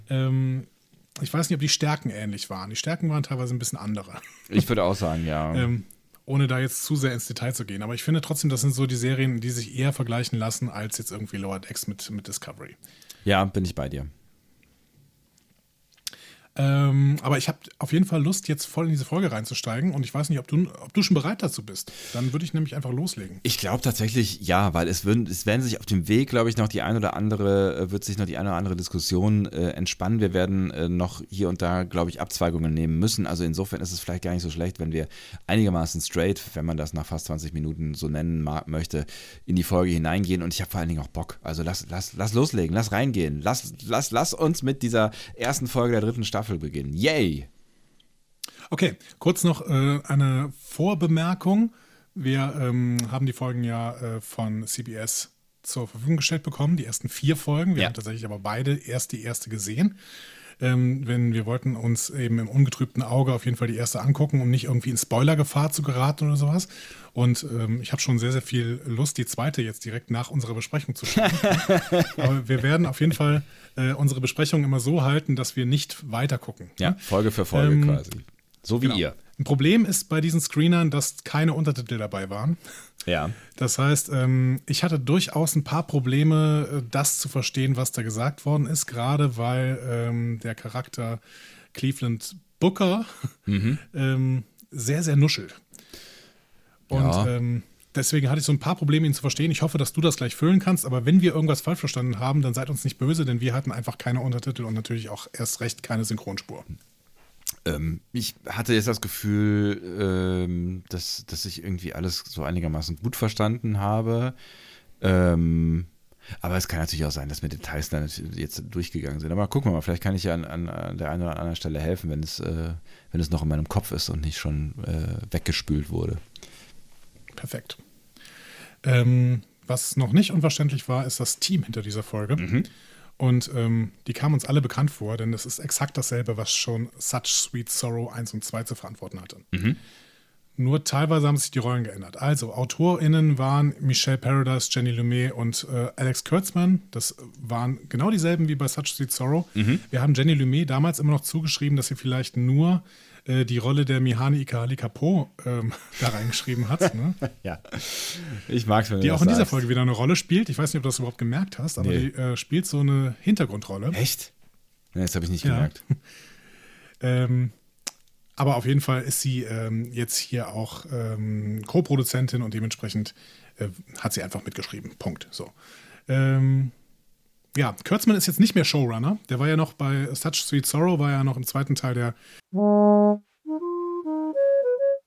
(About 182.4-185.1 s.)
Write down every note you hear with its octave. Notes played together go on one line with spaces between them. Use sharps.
F#3
G#3
D#4
F4
D#4
C#5
B4
C#5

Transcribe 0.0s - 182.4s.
Ähm, ich weiß nicht, ob die Stärken ähnlich waren. Die Stärken waren teilweise ein bisschen andere. Ich würde auch sagen, ja. ähm, ohne da jetzt zu sehr ins Detail zu gehen. Aber ich finde trotzdem, das sind so die Serien, die sich eher vergleichen lassen als jetzt irgendwie Lower Decks mit, mit Discovery. Ja, bin ich bei dir. Ähm, aber ich habe auf jeden Fall Lust, jetzt voll in diese Folge reinzusteigen und ich weiß nicht, ob du, ob du schon bereit dazu bist. Dann würde ich nämlich einfach loslegen. Ich glaube tatsächlich ja, weil es, würden, es werden sich auf dem Weg, glaube ich, noch die ein oder andere, äh, wird sich noch die eine oder andere Diskussion äh, entspannen. Wir werden äh, noch hier und da, glaube ich, Abzweigungen nehmen müssen. Also insofern ist es vielleicht gar nicht so schlecht, wenn wir einigermaßen straight, wenn man das nach fast 20 Minuten so nennen möchte, in die Folge hineingehen. Und ich habe vor allen Dingen auch Bock. Also lass, lass, lass loslegen, lass reingehen. Lass, lass, lass uns mit dieser ersten Folge der dritten Staffel Staffel beginnen. Yay! Okay, kurz noch äh, eine Vorbemerkung. Wir ähm, haben die Folgen ja äh, von CBS zur Verfügung gestellt bekommen, die ersten vier Folgen. Wir ja. haben tatsächlich aber beide erst die erste gesehen ähm, wenn wir wollten uns eben im ungetrübten Auge auf jeden Fall die erste angucken, um nicht irgendwie in Spoilergefahr zu geraten oder sowas. Und ähm, ich habe schon sehr, sehr viel Lust, die zweite jetzt direkt nach unserer Besprechung zu schauen. Aber wir werden auf jeden Fall äh, unsere Besprechung immer so halten, dass wir nicht weiter gucken. Ja, Folge für Folge ähm, quasi. So wie genau. ihr. Ein Problem ist bei diesen Screenern, dass keine Untertitel dabei waren. Ja. Das heißt, ähm, ich hatte durchaus ein paar Probleme, äh, das zu verstehen, was da gesagt worden ist, gerade weil ähm, der Charakter Cleveland Booker mhm. ähm, sehr, sehr nuschelt. Und ja. deswegen hatte ich so ein paar Probleme, ihn zu verstehen. Ich hoffe, dass du das gleich füllen kannst. Aber wenn wir irgendwas falsch verstanden haben, dann seid uns nicht böse, denn wir hatten einfach keine Untertitel und natürlich auch erst recht keine Synchronspur. Ähm, ich hatte jetzt das Gefühl, ähm, dass, dass ich irgendwie alles so einigermaßen gut verstanden habe. Ähm, aber es kann natürlich auch sein, dass mir Details dann jetzt durchgegangen sind. Aber gucken wir mal, vielleicht kann ich ja an, an, der einen oder anderen Stelle helfen, wenn es, äh, wenn es noch in meinem Kopf ist und nicht schon äh, weggespült wurde. Perfekt. Ähm, was noch nicht unverständlich war, ist das Team hinter dieser Folge. Mhm. Und ähm, die kamen uns alle bekannt vor, denn das ist exakt dasselbe, was schon Such Sweet Sorrow 1 und 2 zu verantworten hatte. Mhm. Nur teilweise haben sich die Rollen geändert. Also, AutorInnen waren Michelle Paradise, Jenny Lumet und äh, Alex Kurtzman. Das waren genau dieselben wie bei Such Sweet Sorrow. Wir haben Jenny Lumet damals immer noch zugeschrieben, dass sie vielleicht nur äh, die Rolle der Mihani Ikahali Kapo ähm, da reingeschrieben hat. Ne? Ja. Ich mag's, wenn Die auch in dieser sagst. Folge wieder eine Rolle spielt. Ich weiß nicht, ob du das überhaupt gemerkt hast, aber Nee. die äh, spielt so eine Hintergrundrolle. Echt? Nee, das habe ich nicht Ja. gemerkt. Ähm, aber auf jeden Fall ist sie ähm, jetzt hier auch ähm, Co-Produzentin und dementsprechend äh, hat sie einfach mitgeschrieben. Punkt. So. Ähm, ja, Kurtzman ist jetzt nicht mehr Showrunner. Der war ja noch bei Such Sweet Sorrow, war ja noch im zweiten Teil der